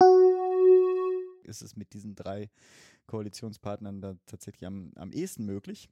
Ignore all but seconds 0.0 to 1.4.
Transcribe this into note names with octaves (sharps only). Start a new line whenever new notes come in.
F#4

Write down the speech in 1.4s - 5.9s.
ist es mit diesen drei Koalitionspartnern da tatsächlich am, am ehesten möglich.